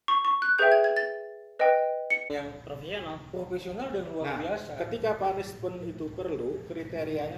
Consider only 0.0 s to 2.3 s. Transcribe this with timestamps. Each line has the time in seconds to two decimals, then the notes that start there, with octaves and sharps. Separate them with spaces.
0.08 C#6
0.25 C#6
0.42 F#6
0.58 G#4 B4 E5 G5 G6
0.72 G#6
0.84 G#6
0.97 A6
1.59 B4 D#5 G5
2.10 C#7